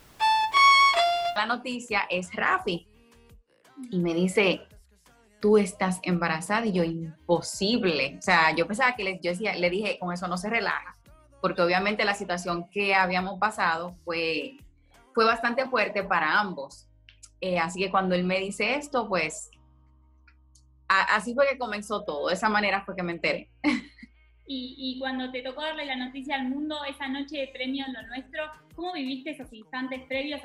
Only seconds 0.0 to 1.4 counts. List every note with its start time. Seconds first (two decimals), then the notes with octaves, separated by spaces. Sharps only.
0.20 A5
0.53 C#6
0.95 F5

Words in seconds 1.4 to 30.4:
la noticia es Rafi y me dice, tú estás embarazada y yo imposible. O sea, yo pensaba que le, yo decía, le dije, con eso no se relaja, porque obviamente la situación que habíamos pasado fue, fue bastante fuerte para ambos. Eh, así que cuando él me dice esto, pues así fue que comenzó todo, de esa manera fue que me enteré. Y, cuando te tocó darle la noticia al mundo esa noche de premio en lo nuestro, ¿cómo viviste esos instantes previos